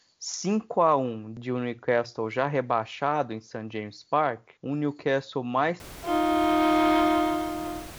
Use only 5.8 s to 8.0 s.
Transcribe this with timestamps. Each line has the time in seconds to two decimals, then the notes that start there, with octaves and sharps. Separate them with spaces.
6.05 D#4 F4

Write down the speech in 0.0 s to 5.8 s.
5 a 1 de um Newcastle já rebaixado em St James Park, um Newcastle mais